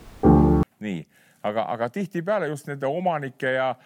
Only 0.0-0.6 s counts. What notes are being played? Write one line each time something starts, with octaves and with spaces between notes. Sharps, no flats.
D2 D3 F3 G4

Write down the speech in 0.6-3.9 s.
nii, aga, aga tihtipeale just nende omanike ja,